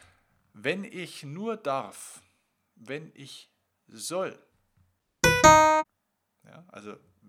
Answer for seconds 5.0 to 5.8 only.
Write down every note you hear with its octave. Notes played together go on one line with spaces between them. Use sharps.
B4
D#4